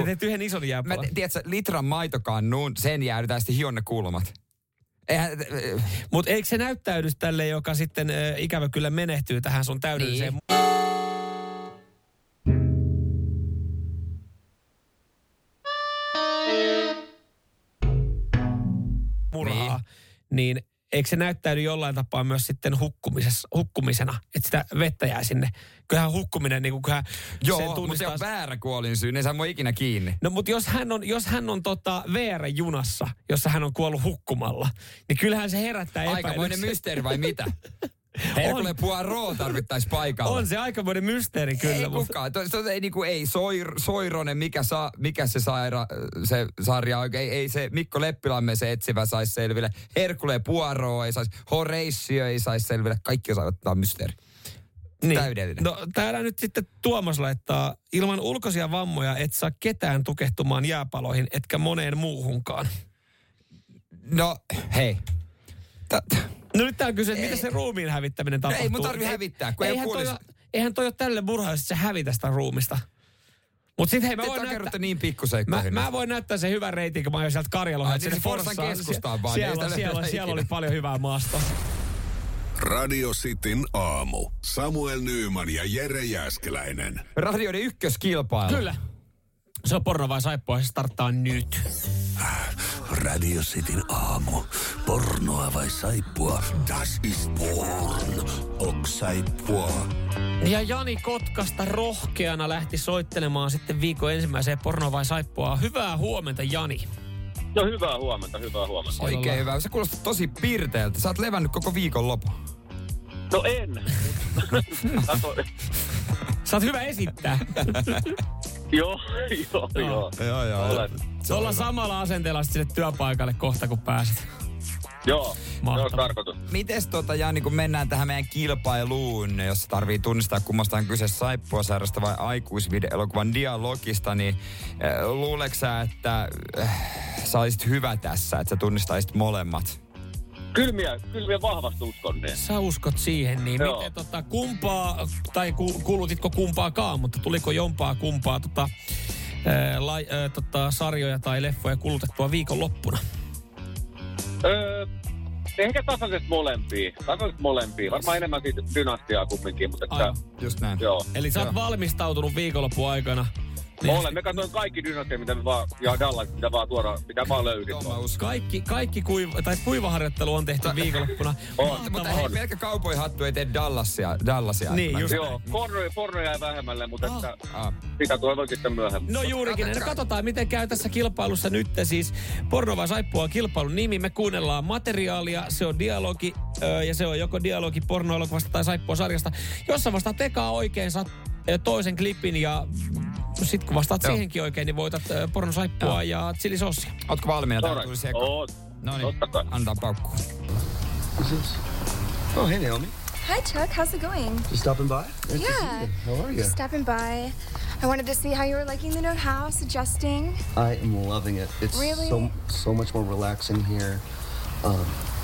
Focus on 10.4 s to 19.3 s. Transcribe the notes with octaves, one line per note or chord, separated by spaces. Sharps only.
F#3 D4 G#4 A4 F#5
E2 G#2 C3 G#3
D5
D#4
A3 E4
G#1 C3
E1
D1 G#2 B2
F#3
G1